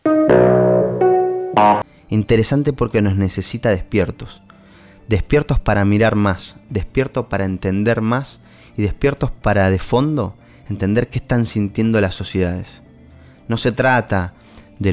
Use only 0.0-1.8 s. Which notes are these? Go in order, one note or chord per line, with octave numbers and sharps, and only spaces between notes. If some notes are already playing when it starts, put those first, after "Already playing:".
D#4
B1
F#4
G#2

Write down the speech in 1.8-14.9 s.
Interesante porque nos necesita despiertos. Despiertos para mirar más, despiertos para entender más y despiertos para de fondo entender qué están sintiendo las sociedades. No se trata de